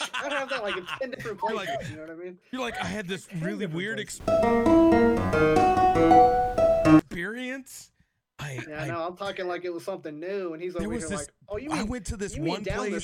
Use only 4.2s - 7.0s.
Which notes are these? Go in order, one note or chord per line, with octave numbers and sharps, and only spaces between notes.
E5
A#3
E4
A#3
F#2
D#3
F#4
F#4
E3
F#5
E5
D#3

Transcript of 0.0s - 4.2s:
I have that like in ten different You're places. like- you know what I mean? You're like, I had this really weird places.